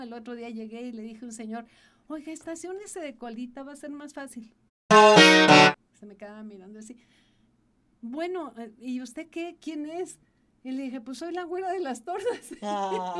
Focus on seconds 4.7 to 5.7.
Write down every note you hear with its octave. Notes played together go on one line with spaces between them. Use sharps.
G#3
F#3 D#4 A#4
B2 D3 F#3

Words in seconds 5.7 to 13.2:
Se me quedaba mirando así. Bueno, eh, ¿y usted qué? ¿Quién es? Y le dije, pues soy la güera de las tortas.